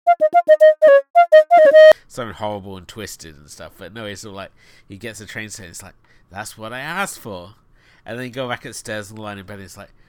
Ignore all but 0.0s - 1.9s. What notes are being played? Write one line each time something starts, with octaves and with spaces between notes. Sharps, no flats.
F5
D#5
F5
D#5
D#5
D#5
C#5
F5
D#5
F5
D#5
C#5
D#5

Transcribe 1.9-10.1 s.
something horrible and twisted and stuff. But no, it's all like he gets a train set. It's like that's what I asked for, and then you go back upstairs and lie in bed. It's like,